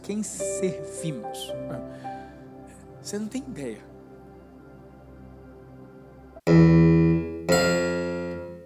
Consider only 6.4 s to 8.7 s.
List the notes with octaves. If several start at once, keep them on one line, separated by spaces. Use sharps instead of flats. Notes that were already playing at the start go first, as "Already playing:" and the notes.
E2
F2 F5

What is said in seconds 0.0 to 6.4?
quem servimos. Você não tem ideia.